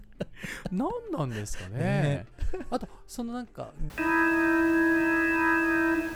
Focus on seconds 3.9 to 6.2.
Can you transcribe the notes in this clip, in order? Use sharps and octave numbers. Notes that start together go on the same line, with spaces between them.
D#4 E4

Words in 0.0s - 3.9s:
何なんですかね。ね。あとそのなんか